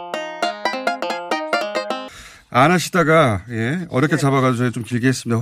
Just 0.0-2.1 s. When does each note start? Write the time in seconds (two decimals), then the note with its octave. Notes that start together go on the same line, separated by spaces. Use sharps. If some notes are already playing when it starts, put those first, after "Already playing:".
Already playing: F3
0.14 D#4
0.42 G#3 F5 G#5
0.65 G5 B5
0.73 C4
0.87 F5 G#5
1.02 F3
1.10 F5 G#5
1.31 D#4 D#5 G5
1.53 D5 F5
1.61 G#3
1.75 C5 D#5
1.90 C4